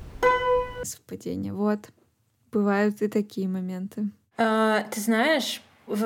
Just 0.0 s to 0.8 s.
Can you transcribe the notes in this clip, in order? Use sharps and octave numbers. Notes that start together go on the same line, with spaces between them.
B4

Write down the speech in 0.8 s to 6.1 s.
совпадение. Вот. Бывают и такие моменты. А, ты знаешь, в